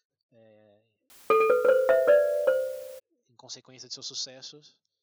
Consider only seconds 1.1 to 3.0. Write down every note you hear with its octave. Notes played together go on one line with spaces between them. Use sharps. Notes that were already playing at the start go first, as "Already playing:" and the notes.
A4
A4
B4
B4
C5
C5 E5
B4 D5
C5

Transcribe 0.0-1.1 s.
eh,